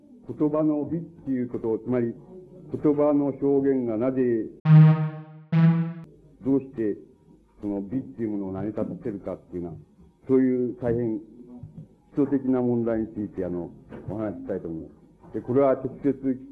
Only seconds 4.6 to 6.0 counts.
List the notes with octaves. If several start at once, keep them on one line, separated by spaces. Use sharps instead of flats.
D#3
E3